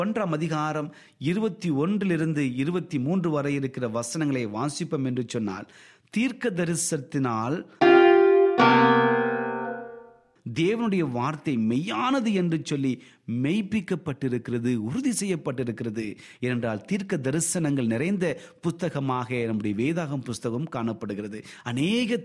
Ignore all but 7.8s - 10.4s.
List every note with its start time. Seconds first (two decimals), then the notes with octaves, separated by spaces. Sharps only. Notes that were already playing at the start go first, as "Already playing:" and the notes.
7.81 F4 G4
8.58 C3 A#3 B3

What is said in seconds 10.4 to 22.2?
தேவனுடைய வார்த்தை மெய்யானது என்று சொல்லி மெய்ப்பிக்கப்பட்டிருக்கிறது உறுதி செய்யப்பட்டிருக்கிறது. ஏனென்றால் தீர்க்க தரிசனங்கள் நிறைந்த புத்தகமாக நம்முடைய வேதாகம் புஸ்தகம் காணப்படுகிறது. அநேக